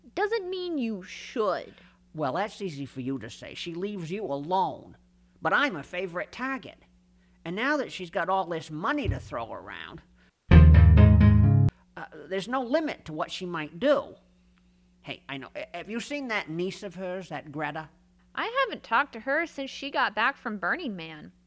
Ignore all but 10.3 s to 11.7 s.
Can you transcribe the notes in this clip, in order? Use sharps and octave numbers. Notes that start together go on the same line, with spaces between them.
D#2 C#3 F3
G2 G3
G#2 G#3
G#2 G#3
C#3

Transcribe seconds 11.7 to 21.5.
uh, there's no limit to what she might do. Hey, I know. Have you seen that niece of hers, that Greta? I haven't talked to her since she got back from Burning Man.